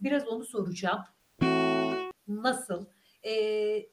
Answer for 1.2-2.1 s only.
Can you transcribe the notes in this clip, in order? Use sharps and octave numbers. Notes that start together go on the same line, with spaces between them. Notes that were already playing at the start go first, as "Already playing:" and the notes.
A2 E3 C4 F#4